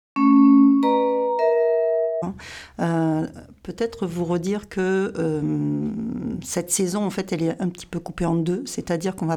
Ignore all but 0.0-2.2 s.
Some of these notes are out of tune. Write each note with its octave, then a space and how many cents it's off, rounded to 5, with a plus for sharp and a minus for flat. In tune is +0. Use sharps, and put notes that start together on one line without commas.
A3 +15 C#4 +0
B4 +0 D5 +45 A#5 +0
A#4 +20 E5 -20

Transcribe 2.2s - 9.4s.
Hein. Euh, peut-être vous redire que cette saison, en fait, elle est un petit peu coupée en deux, c'est-à-dire qu'on va